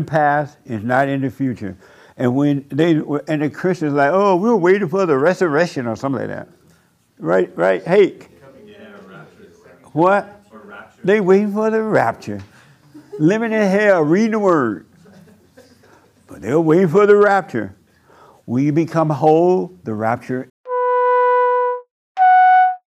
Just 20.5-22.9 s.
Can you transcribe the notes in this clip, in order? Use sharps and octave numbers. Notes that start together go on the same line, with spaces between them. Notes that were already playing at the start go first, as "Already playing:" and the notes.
B4
F#5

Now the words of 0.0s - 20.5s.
past, it's not in the future. And when they and the Christians were like, oh, we're waiting for the resurrection or something like that. Right, right, hey. What? They waiting for the rapture. Living in hell, reading the word. But they're waiting for the rapture. When you become whole, the rapture